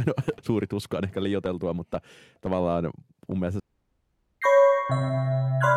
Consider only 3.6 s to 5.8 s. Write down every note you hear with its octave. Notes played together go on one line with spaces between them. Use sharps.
C#5 B5 C#6 G6 A#6 C7
C3 E5
D5 B5 C6 F6 F#6 G#6